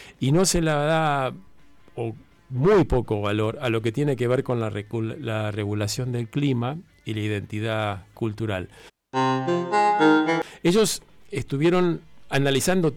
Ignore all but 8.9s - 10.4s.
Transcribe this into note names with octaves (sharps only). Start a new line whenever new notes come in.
C3
F3
G#3
D#3
E3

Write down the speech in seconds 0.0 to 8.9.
Y no se le da o muy poco valor a lo que tiene que ver con la, la regulación del clima y la identidad cultural.